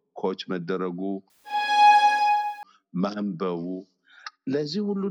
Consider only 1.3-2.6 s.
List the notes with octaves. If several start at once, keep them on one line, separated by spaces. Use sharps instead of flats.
G#5